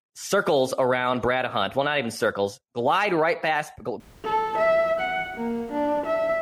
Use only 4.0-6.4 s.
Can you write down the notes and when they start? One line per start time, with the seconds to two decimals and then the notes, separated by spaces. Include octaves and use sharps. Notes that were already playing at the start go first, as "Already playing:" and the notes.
4.24 A4
4.58 E5
5.00 F#5
5.37 A#3
5.72 D4
6.06 E5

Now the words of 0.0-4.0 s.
circles around Brad Hunt. Well, not even circles, glide right past